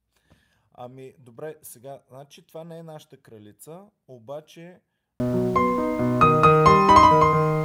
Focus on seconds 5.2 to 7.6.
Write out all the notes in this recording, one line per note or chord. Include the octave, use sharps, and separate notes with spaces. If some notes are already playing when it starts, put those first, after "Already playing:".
Already playing: B2
F#3
B3 C6
D#4
B2
D#3 D#6
D#3 D#6
G3 C6
D#4 B5
C6
B5
D#3
C6
D#3